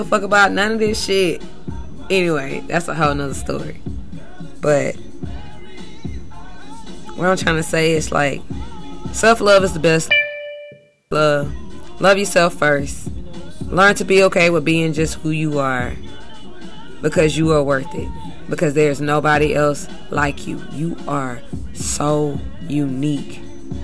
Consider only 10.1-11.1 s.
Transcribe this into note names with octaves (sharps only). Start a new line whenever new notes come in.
D5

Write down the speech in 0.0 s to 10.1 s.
fuck about none of this shit. Anyway, that's a whole nother story. But what I'm trying to say is like, self love is the best